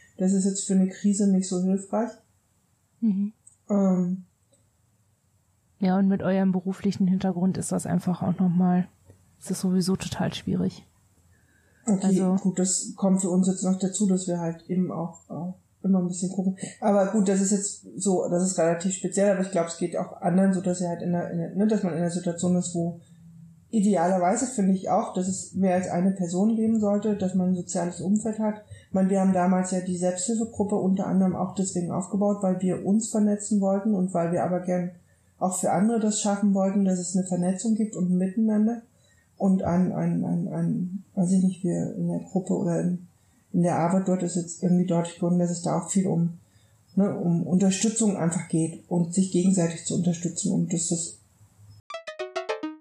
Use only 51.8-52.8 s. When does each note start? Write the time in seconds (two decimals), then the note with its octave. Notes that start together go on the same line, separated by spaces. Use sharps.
51.90 E5 D6
52.07 D#5 A6 B6 D#7
52.19 F#4 D#5
52.36 F#4 E5 F5
52.49 A4 C5 D5 D#5 G#5
52.63 D#4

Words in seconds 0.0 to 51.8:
Das ist jetzt für eine Krise nicht so hilfreich. Mhm. Ähm, ja, und mit eurem beruflichen Hintergrund ist das einfach auch nochmal, ist das sowieso total schwierig. Okay, also, gut, das kommt für uns jetzt noch dazu, dass wir halt eben auch äh, immer ein bisschen gucken. Aber gut, das ist jetzt so, das ist relativ speziell, aber ich glaube, es geht auch anderen, so dass er halt in der, in der ne, dass man in einer Situation ist, wo idealerweise finde ich auch, dass es mehr als eine Person geben sollte, dass man ein soziales Umfeld hat. Ich meine, wir haben damals ja die Selbsthilfegruppe unter anderem auch deswegen aufgebaut, weil wir uns vernetzen wollten und weil wir aber gern auch für andere das schaffen wollten, dass es eine Vernetzung gibt und ein Miteinander und ein, ein, ein, ein weiß ich nicht, wir in der Gruppe oder in in der Arbeit dort ist jetzt irgendwie deutlich geworden, dass es da auch viel um, ne, um Unterstützung einfach geht und sich gegenseitig zu unterstützen und dass das